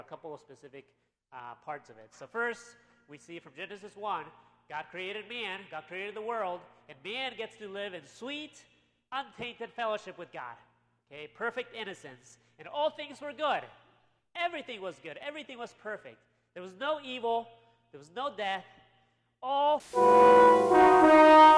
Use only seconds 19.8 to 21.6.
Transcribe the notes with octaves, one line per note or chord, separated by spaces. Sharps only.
A2 G3 F4 F#4 B4
D#4 F4 F#4
D#4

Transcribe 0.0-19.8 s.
couple of specific uh, parts of it. So, first, we see from Genesis 1 God created man, God created the world, and man gets to live in sweet, untainted fellowship with God. Okay, perfect innocence. And all things were good. Everything was good. Everything was perfect. There was no evil, there was no death. All